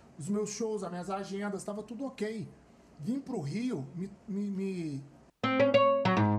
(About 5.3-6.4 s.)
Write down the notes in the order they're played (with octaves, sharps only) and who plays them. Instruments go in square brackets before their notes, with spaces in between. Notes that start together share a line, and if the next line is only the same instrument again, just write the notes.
[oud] C4
C#4
C#5
F#3
G#2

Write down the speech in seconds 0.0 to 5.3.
os meus shows, as minhas agendas, tava tudo ok. Vim pro Rio me, me, me